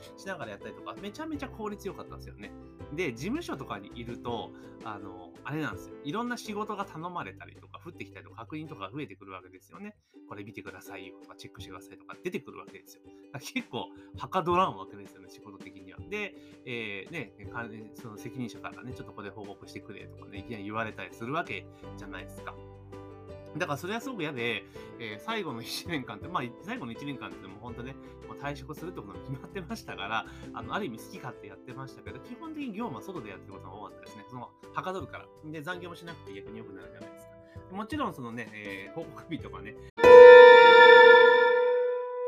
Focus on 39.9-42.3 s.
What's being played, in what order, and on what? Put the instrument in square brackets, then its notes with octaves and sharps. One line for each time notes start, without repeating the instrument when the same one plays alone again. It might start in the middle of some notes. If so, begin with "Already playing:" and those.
[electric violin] A#4 A6 [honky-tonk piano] B4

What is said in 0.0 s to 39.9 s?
しながらやったりとか、めちゃめちゃ効率良かったんですよね。で、事務所とかにいると、あの、あれなんですよ。いろんな仕事が頼まれたりとか、降ってきたりとか、確認とか増えてくるわけですよね。これ見てくださいよとか、チェックしてくださいとか、出てくるわけですよ。結構、はかどらんわけですよね、仕事的には。で、えー、ね、その責任者からね、ちょっとここで報告してくれとかね、いきなり言われたりするわけじゃないですか。だからそれはすごく嫌で、えー、最後の1年間って、まあ、最後の1年間ってもう本当ね、もう退職するってことが決まってましたから、あの、ある意味好き勝手やってましたけど、基本的に業務は外でやってることが多かったですね。その、はかどるから。で、残業もしなくて逆に良くなるじゃないですか。もちろんそのね、えー、報告日とかね、